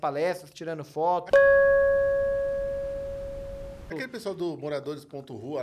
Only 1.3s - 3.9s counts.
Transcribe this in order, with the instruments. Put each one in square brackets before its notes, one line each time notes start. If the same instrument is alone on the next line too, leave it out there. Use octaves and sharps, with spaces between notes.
[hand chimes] C#5 G#6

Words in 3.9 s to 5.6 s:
Aquele pessoal do Moradores.rua